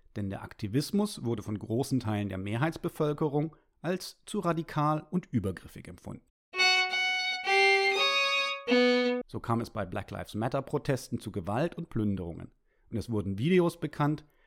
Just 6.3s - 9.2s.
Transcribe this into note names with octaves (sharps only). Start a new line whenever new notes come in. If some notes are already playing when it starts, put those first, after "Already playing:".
F#4 F#5
F#5
G4 C7
C#5 D#6
B3